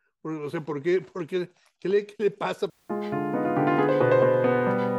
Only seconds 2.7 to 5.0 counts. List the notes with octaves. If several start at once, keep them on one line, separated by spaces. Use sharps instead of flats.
G#3 F4
D3 F4
B3 D#4
F4
D3 G4
F4
B3 G#4
C5
B2 B4
C5
B2 C5
B3
G3